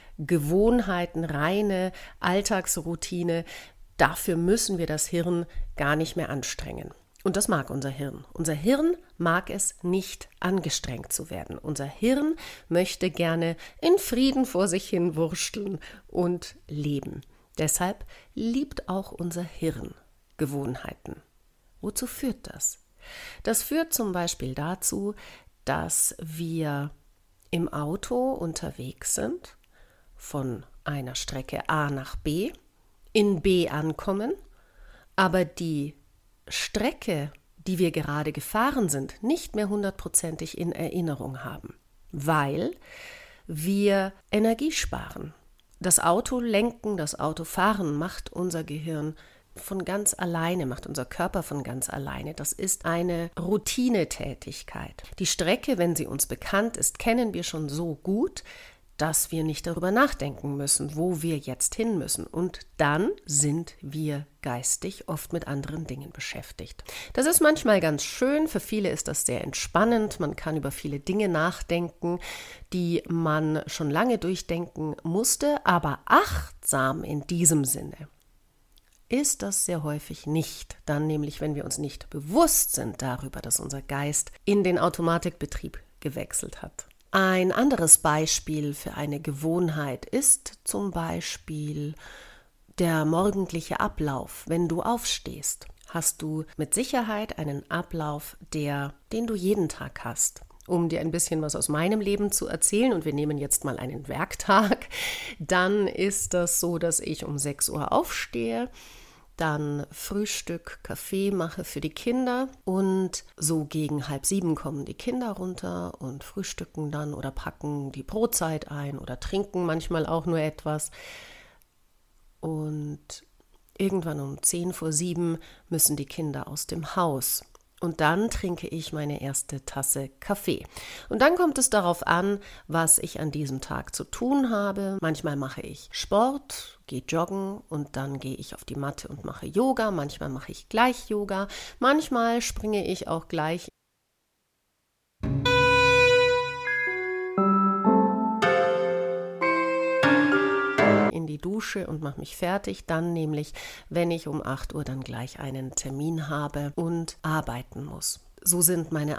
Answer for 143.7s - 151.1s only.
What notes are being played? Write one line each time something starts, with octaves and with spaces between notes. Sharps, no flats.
D1 C#3
B4
G#6 C7
F#4
G3 E6
G3 A3 C4 A5
F3 G4 A4 C5 F#5
E4 C5 C6 C#7
C#4 D4 A#4 G#6
G4 F6
A1 G#2 A3 E4 D5 C7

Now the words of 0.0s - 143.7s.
Gewohnheiten, reine Alltagsroutine, Dafür müssen wir das Hirn gar nicht mehr anstrengen. Und das mag unser Hirn. Unser Hirn mag es nicht angestrengt zu werden. Unser Hirn möchte gerne in Frieden vor sich hin wursteln und leben. Deshalb liebt auch unser Hirn Gewohnheiten. Wozu führt das? Das führt zum Beispiel dazu, dass wir im Auto unterwegs sind, von einer Strecke A nach B in B ankommen, aber die Strecke, die wir gerade gefahren sind, nicht mehr hundertprozentig in Erinnerung haben, weil wir Energie sparen. Das Auto lenken, das Auto fahren macht unser Gehirn von ganz alleine, macht unser Körper von ganz alleine. Das ist eine Routinetätigkeit. Die Strecke, wenn sie uns bekannt ist, kennen wir schon so gut, dass wir nicht darüber nachdenken müssen, wo wir jetzt hin müssen. Und dann sind wir geistig oft mit anderen Dingen beschäftigt. Das ist manchmal ganz schön, für viele ist das sehr entspannend, man kann über viele Dinge nachdenken, die man schon lange durchdenken musste, aber achtsam in diesem Sinne ist das sehr häufig nicht. Dann nämlich, wenn wir uns nicht bewusst sind darüber, dass unser Geist in den Automatikbetrieb gewechselt hat. Ein anderes Beispiel für eine Gewohnheit ist zum Beispiel der morgendliche Ablauf, wenn du aufstehst. Hast du mit Sicherheit einen Ablauf, der, den du jeden Tag hast. Um dir ein bisschen was aus meinem Leben zu erzählen, und wir nehmen jetzt mal einen Werktag, dann ist das so, dass ich um 6 Uhr aufstehe, dann Frühstück, Kaffee mache für die Kinder und so gegen halb sieben kommen die Kinder runter und frühstücken dann oder packen die Brotzeit ein oder trinken manchmal auch nur etwas. Und irgendwann um zehn vor sieben müssen die Kinder aus dem Haus. Und dann trinke ich meine erste Tasse Kaffee. Und dann kommt es darauf an, was ich an diesem Tag zu tun habe. Manchmal mache ich Sport, gehe joggen und dann gehe ich auf die Matte und mache Yoga. Manchmal mache ich gleich Yoga. Manchmal springe ich auch gleich